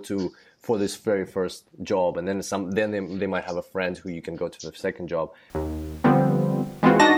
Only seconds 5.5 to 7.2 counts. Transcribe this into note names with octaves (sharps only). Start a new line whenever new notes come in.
D#2
D3 F3 G3 B3 C4
E3 G#3 B3 C4 F4 F#4
D4 D#4 F#4 D#5 A5 A#6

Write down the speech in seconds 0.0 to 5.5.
to for this very first job, and then some then they, they might have a friend who you can go to for the second job,